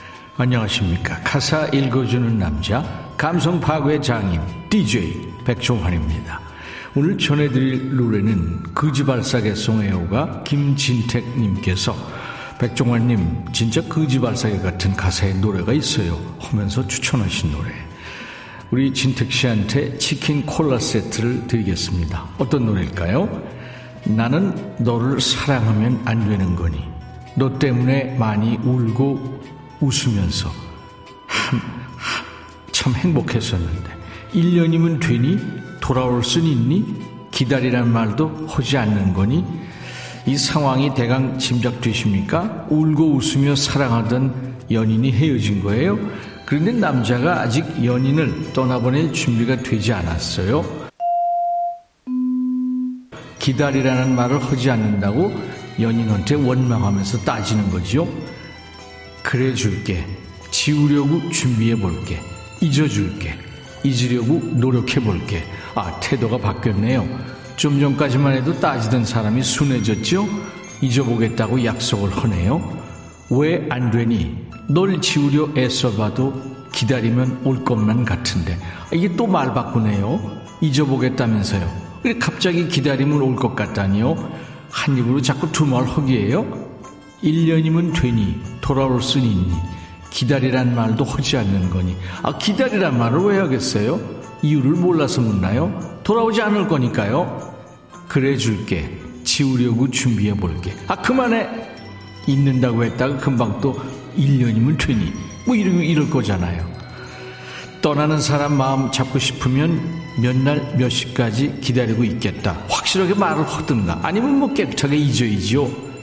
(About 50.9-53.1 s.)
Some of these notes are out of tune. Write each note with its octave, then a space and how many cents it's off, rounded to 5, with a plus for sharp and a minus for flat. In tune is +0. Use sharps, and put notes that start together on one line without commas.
F5 -5
B3 +45